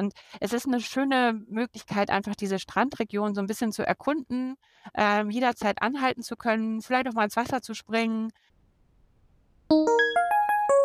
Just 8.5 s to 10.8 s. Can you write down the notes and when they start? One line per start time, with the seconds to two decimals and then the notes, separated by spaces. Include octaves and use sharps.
9.71 D#4
9.87 A#4
9.99 G#6
10.16 F5
10.31 G#5
10.49 G#5
10.69 C#5